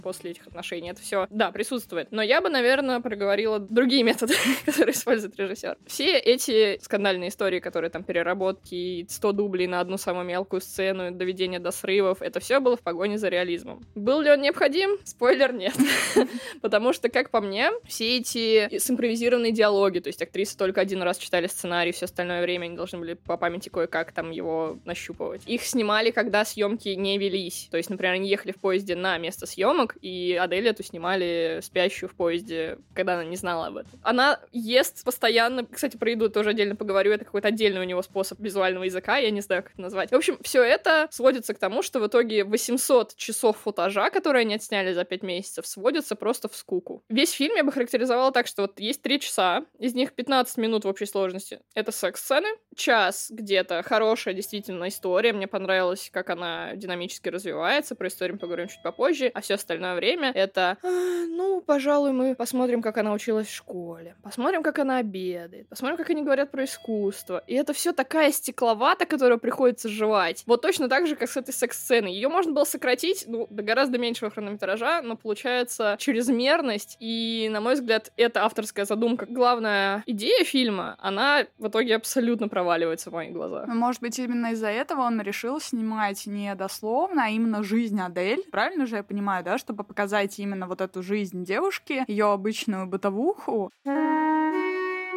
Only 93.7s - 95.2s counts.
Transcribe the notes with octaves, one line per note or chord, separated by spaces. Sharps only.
C#4
D#4
F#4